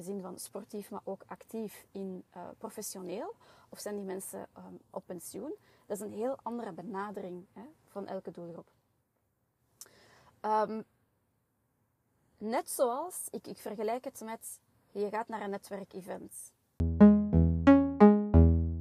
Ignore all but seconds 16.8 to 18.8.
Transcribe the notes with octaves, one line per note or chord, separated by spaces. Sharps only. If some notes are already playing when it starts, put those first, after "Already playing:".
Already playing: E2
G#3
E2
C#4
G#3
E2